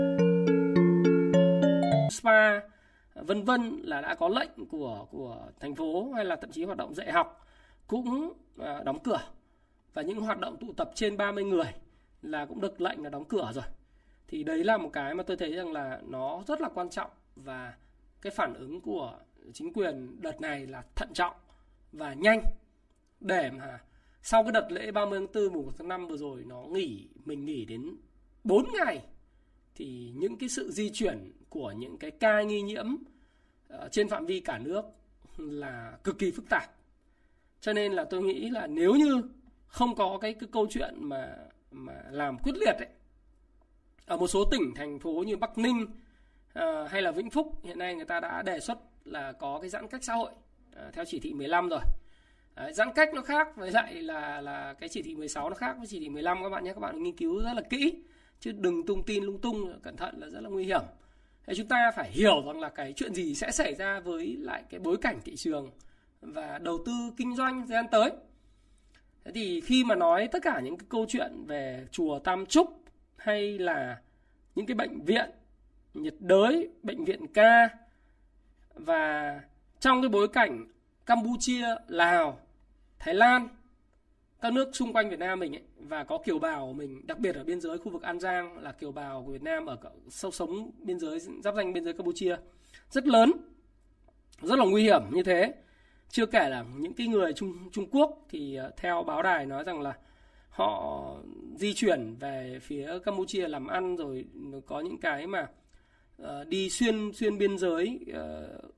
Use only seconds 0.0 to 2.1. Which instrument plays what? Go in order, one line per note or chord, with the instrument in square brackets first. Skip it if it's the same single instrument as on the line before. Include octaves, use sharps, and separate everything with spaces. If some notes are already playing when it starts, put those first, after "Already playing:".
Already playing: [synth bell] F3 C#4 A#4 C#5
F3 A#4
C#4 A4
F3 F4
C#4 A4
F3 C#5
C#4 D5
F5
D3 E5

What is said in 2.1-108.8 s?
spa vân vân là đã có lệnh của của thành phố hay là thậm chí hoạt động dạy học cũng à, đóng cửa. Và những hoạt động tụ tập trên 30 người là cũng được lệnh là đóng cửa rồi thì đấy là một cái mà tôi thấy rằng là nó rất là quan trọng và cái phản ứng của chính quyền đợt này là thận trọng và nhanh để mà sau cái đợt lễ 30 tháng 4 mùng 1 tháng 5 vừa rồi nó nghỉ mình nghỉ đến 4 ngày thì những cái sự di chuyển của những cái ca nghi nhiễm ờ, trên phạm vi cả nước là cực kỳ phức tạp. Cho nên là tôi nghĩ là nếu như không có cái, cái câu chuyện mà mà làm quyết liệt ấy. Ở một số tỉnh thành phố như Bắc Ninh uh, hay là Vĩnh Phúc hiện nay người ta đã đề xuất là có cái giãn cách xã hội uh, theo chỉ thị 15 rồi. Đấy, giãn cách nó khác với lại là là cái chỉ thị 16 nó khác với chỉ thị 15 các bạn nhé. Các bạn nghiên cứu rất là kỹ chứ đừng tung tin lung tung cẩn thận là rất là nguy hiểm. Thế chúng ta phải hiểu rằng là cái chuyện gì sẽ xảy ra với lại cái bối cảnh thị trường và đầu tư kinh doanh thời gian tới thế thì khi mà nói tất cả những cái câu chuyện về chùa tam trúc hay là những cái bệnh viện nhiệt đới bệnh viện ca và trong cái bối cảnh campuchia lào thái lan các nước xung quanh Việt Nam mình ấy, và có kiều bào của mình đặc biệt ở biên giới khu vực An Giang là kiều bào của Việt Nam ở sâu sống biên giới giáp danh biên giới Campuchia rất lớn rất là nguy hiểm như thế chưa kể là những cái người Trung Trung Quốc thì ờ, theo báo đài nói rằng là họ di chuyển về phía Campuchia làm ăn rồi có những cái mà uh, đi xuyên xuyên biên giới uh,